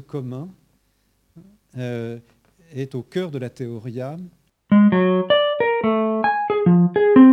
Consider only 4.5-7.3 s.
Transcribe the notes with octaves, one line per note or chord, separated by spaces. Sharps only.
G#3
F#3
D5
A#4
A3
G#5
G#4
F3
G#4
C4